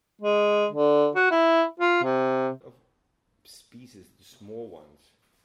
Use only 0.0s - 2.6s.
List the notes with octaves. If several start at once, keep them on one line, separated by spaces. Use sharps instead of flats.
G#3
D3
F#4
E4
F4
C3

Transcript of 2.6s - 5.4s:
of species, the small ones,